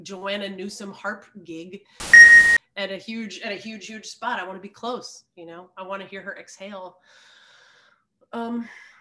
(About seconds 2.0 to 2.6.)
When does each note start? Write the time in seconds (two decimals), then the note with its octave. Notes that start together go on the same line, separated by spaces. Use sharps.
2.13 A#6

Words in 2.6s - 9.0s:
at a huge at a huge huge spot. I want to be close. You know, I want to hear her exhale. Um,